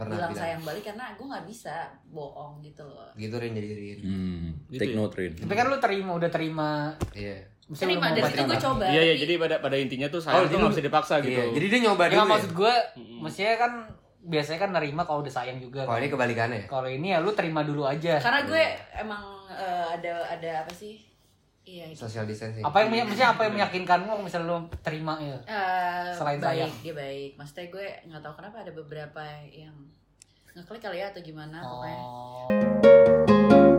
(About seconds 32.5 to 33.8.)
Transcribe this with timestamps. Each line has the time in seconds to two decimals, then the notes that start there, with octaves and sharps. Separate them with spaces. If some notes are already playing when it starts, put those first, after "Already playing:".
Already playing: G#3 C5 D#5
32.61 D#2
32.83 D#2 A#4 C#5
33.06 D#2
33.27 G#3 G#4 C5
33.50 D#2 C#4 F4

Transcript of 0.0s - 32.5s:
bilang. sayang balik karena gue nggak bisa bohong gitu loh Gitu Rin jadi Rin. Hmm, Gitu take ya? note Rin. Tapi kan lu terima, udah terima. Iya. Mesti terima dari situ gue coba Iya, iya. Jadi pada pada intinya tuh Oh, sayang tuh jadi nggak bisa dipaksa gitu. Iya, Jadi dia nyoba Ya dulu. maksud ya? gue, mestinya kan biasanya kan nerima kalau udah sayang juga. Kalau ini kebalikannya ya. Kalau ini ya lu terima dulu aja. karena gue emang eh, ada ada apa sih iya itu Social distancing. Apa yang maksudnya apa yang meyakinkanmu kalau misalnya lu terima ya? Eh, Selain baik sayang. dia baik maksudnya gue nggak tahu kenapa ada beberapa yang ngeklik kali ya atau gimana pokoknya Oh.